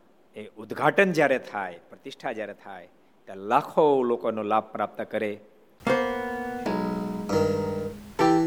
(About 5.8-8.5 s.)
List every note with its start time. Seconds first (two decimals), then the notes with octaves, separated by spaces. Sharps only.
5.87 A#3 B3 C5
6.66 B1 G#3
7.29 G2 D#3
8.19 E3 G4 A4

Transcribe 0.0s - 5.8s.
એ ઉદ્ઘાટન જ્યારે થાય, પ્રતિષ્ઠા જ્યારે થાય ત્યારે લાખો લોકોનો લાભ પ્રાપ્ત કરે